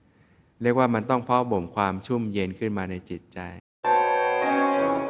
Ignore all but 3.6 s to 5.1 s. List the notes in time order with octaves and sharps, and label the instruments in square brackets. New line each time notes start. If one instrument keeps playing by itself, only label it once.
[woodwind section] B2 [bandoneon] C5 C#5 G5 [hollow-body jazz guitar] A5
[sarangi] C#4 [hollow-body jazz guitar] D#5 G#5
[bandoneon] F2 C#3 E3